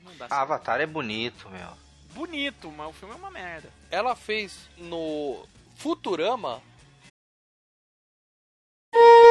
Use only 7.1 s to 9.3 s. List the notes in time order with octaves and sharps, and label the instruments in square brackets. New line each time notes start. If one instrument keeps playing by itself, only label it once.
[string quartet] A#4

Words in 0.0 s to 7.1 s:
Não dá certo. Avatar é bonito, meu. Bonito, mas o filme é uma merda. Ela fez no Futurama.